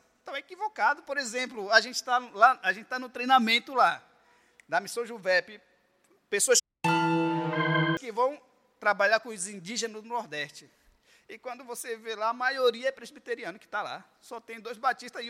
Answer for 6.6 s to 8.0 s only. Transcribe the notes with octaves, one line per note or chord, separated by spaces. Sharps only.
E3 A5 B5 F6
D#3
C6 G6